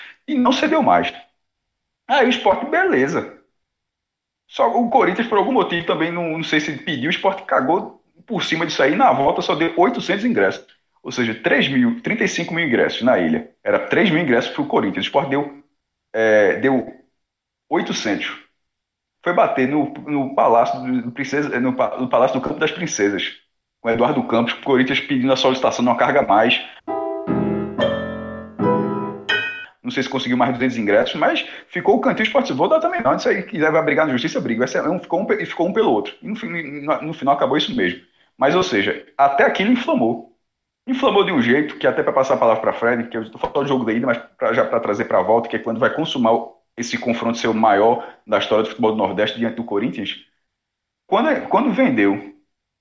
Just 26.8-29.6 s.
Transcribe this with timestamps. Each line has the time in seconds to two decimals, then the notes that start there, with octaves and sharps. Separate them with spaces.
26.87 E4 G4 G#4
27.27 F2 G#2 C3 E3
27.78 F1 C#5 D5 A6 G7
28.59 A#1 G#2 C3 E3 B4
29.29 F#6 G6 A#6 D#7 F#7 G7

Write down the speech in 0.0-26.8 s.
E não cedeu mais. Aí o esporte, beleza. Só o Corinthians, por algum motivo, também não, não sei se pediu, o esporte cagou por cima disso aí. Na volta só deu 800 ingressos. Ou seja, 3 mil, 35 mil ingressos na ilha. Era 3 mil ingressos para o Corinthians. O esporte deu, é, deu 800 foi bater no, no Palácio do, Princesa, no, no, Palácio do Campo das Princesas, com Eduardo Campos, o Corinthians pedindo a solicitação de uma carga a mais.